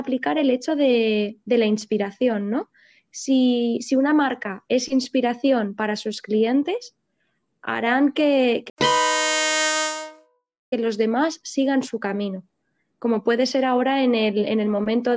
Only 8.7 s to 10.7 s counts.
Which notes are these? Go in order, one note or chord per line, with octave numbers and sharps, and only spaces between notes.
D#4 B4 B5 C6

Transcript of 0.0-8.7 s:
aplicar el hecho de, la inspiración, ¿no? si, una marca es inspiración para sus clientes, harán que,